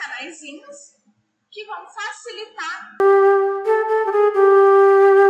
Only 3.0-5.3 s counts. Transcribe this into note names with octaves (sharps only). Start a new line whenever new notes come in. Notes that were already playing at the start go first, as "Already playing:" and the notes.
Already playing: G4
A4
A4
G4
G#4
G4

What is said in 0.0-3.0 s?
canaizinhos que vão facilitar